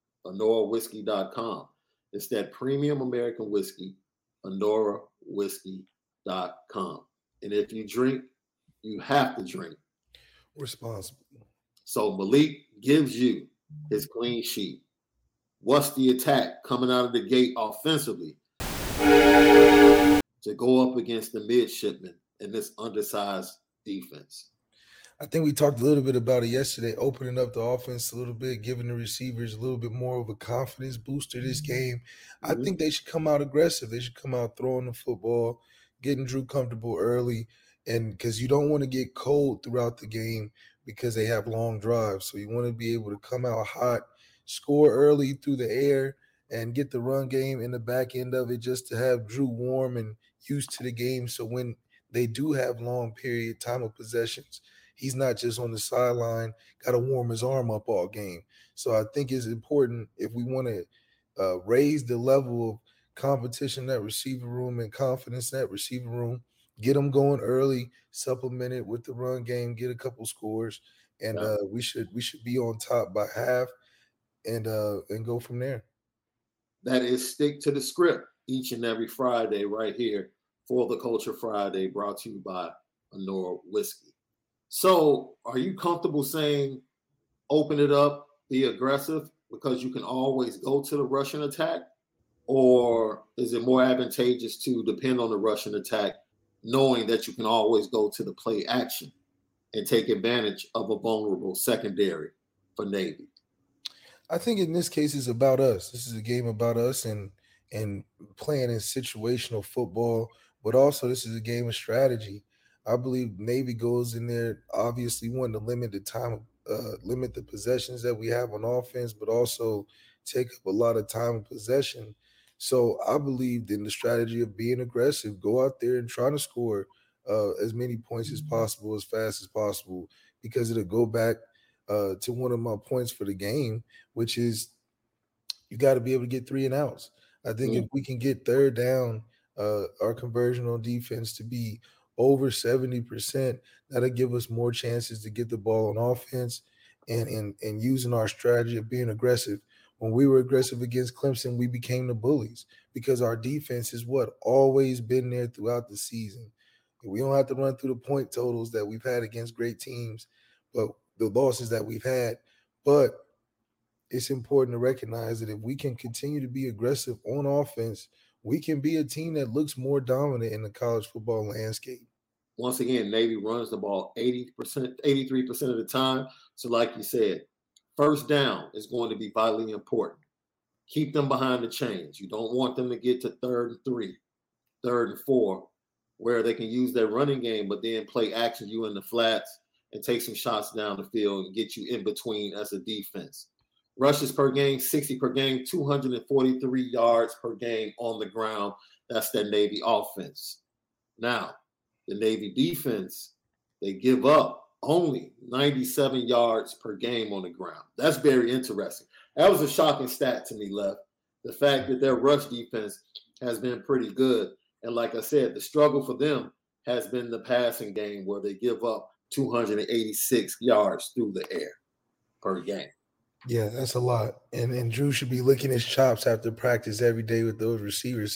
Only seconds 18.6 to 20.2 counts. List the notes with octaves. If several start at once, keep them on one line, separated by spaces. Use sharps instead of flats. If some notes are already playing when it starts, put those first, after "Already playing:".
D4 G#4 A#4 F#5 G#5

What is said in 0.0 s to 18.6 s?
AnoraWhiskey.com. It's that premium American whiskey, AnoraWhiskey.com. And if you drink, you have to drink Responsible. So Malik gives you his clean sheet. What's the attack coming out of the gate offensively